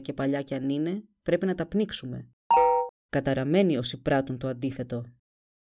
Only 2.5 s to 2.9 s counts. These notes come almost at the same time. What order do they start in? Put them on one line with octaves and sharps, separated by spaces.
A#5 G5 B4